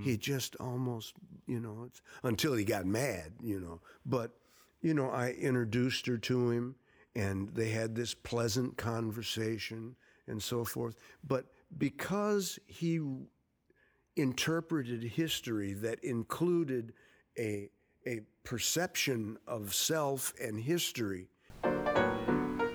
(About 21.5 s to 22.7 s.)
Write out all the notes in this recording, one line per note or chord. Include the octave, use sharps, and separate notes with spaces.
D3 F#3 A#3 C5 D5
D5
A2 F#3 A#3 B4 C#5
D3 F#3 B3
A#4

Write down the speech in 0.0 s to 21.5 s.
He just almost, you know, until he got mad, you know. But, you know, I introduced her to him and they had this pleasant conversation and so forth. But because he interpreted history that included a, a perception of self and history